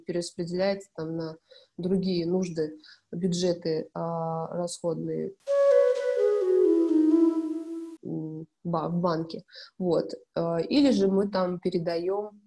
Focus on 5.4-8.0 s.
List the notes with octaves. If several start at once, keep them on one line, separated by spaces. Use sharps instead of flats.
C#5
B4
B4
G#4
F#4
E4
D#4
E4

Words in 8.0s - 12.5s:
в банке, вот. Э, или же мы там передаем,